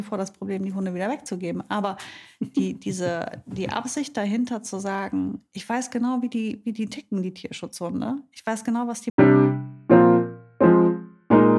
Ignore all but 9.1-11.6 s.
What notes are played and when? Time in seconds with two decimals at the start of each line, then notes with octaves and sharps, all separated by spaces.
9.18 C3 G3 D4 G4
9.90 A#2 F3 C4 F4 A#4
10.61 F3 G#3 C4
11.30 A#2 G#3 D#4 A#4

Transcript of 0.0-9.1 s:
vor das Problem, die Hunde wieder wegzugeben. Aber die, diese, die Absicht dahinter zu sagen, ich weiß genau, wie die, wie die ticken, die Tierschutzhunde. Ich weiß genau, was die